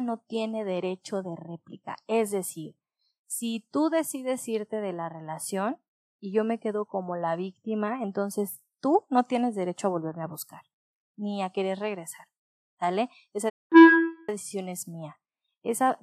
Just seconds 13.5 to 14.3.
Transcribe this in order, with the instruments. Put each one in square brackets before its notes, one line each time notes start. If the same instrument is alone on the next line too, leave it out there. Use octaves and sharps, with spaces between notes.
[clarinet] E4